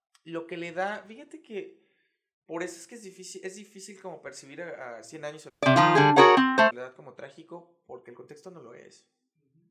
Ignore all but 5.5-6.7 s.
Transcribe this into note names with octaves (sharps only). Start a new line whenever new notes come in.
C3 D5
D#3 F3 F4
D3 G3 G#4
F#4 G#4 A#4 C#5 F#5
C4
A3 C5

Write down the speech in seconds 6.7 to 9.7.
soledad como trágico, porque el contexto no lo es.